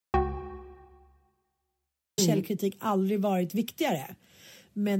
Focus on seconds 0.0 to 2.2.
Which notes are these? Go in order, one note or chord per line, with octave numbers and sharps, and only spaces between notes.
C#2 F#4 G5